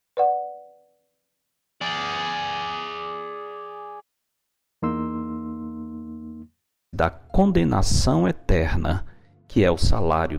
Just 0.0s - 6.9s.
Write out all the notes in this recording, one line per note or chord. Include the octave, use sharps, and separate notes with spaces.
B4 D5 F#5
G#4 D5
E2 A#3 D#4 C6 E6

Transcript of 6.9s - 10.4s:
da condenação eterna, que é o salário